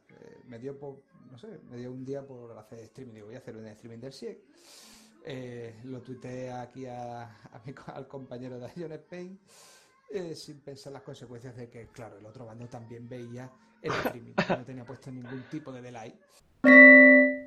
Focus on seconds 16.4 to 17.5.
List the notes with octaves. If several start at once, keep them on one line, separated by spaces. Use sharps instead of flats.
C4 D5 A#6 B6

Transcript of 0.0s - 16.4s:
Eh, me dio por, no sé, me dio un día por hacer streaming, digo, voy a hacer un streaming del SIEC. Eh, lo tuiteé aquí a, a mi al compañero de Ion Spain, eh, sin pensar las consecuencias de que, claro, el otro bando también veía el streaming, no tenía puesto ningún tipo de delay,